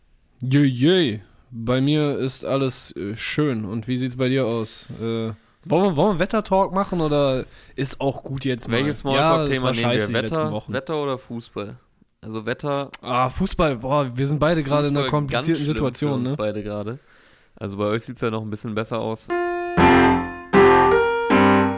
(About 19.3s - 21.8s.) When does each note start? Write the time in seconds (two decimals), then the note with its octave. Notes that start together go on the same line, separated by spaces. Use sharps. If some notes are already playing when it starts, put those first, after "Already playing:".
Already playing: F4
19.77 F1 F2 F3 C4
20.53 F1 F2 F3 C4 G4
20.91 A#4
21.30 G2 G3 C4